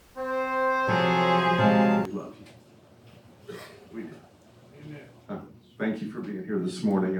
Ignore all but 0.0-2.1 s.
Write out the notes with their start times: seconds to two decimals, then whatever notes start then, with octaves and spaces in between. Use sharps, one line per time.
0.17 C4 C5
0.87 C3 F3 F#3 G#4 A4 C#5
1.58 C3 F#3 G#3 F5 A5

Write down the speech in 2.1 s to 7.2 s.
we love you. We do. Uh, Thank you for being here this morning.